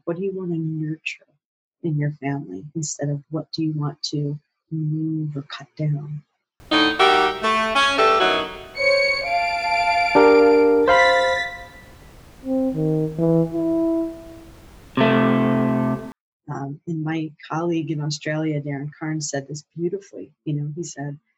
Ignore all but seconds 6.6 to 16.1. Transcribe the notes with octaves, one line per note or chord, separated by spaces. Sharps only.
A2 D3 D#4
G3 D#4 F#4 G4 A#4 E5
A3
C#4
G2 D3 A3 G4 A4
F#2 B2 F#3 D#4 E4 F#4
C5 C#5 C#7
F5 A5 D7
D4 G4 A#4
C5 F5 B5 A6 B6
C4
D#3
E3
E4
C3 A3